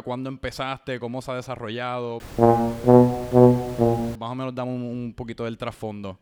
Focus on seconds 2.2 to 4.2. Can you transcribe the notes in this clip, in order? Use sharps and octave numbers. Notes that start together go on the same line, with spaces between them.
A#2
B2
B2
A#2